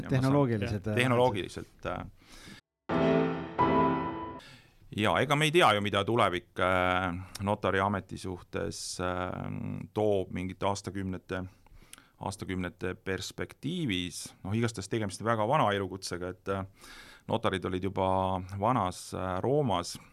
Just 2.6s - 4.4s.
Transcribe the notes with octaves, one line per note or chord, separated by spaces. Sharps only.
F1 E2 C3 E3 A3
F1 E2 C3 E3 A3 B5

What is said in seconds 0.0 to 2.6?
tehnoloogilised. tehnoloogiliselt äh,